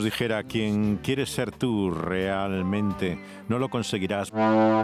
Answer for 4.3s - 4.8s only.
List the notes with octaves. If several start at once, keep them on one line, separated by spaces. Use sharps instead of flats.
A2